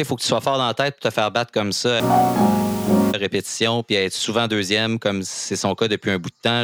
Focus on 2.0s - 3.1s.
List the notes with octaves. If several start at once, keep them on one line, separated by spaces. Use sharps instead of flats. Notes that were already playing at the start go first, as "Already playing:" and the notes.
Already playing: B2 F#3 A#3 C#4
F#5
G#2 F#3 A#3 G#5
G#2 F#3 A#3 C#4